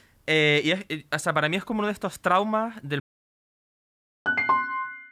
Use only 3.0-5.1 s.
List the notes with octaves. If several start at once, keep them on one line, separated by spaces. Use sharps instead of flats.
F#6
C7
C6